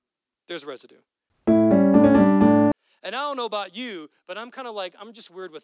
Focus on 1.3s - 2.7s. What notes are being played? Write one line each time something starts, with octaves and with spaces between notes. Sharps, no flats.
A2 E4
G3 C#4
A2 D4
C#4
G3 D4
A2 D4